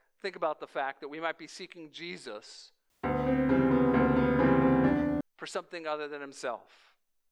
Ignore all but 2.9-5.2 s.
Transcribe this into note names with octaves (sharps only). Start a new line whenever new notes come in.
D2 B3
C4
C#3 E3 G3 C4
B3
D2 A#3
B3
C#3 E3 G3 C4
C4
E2 D4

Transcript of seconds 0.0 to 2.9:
think about the fact that we might be seeking Jesus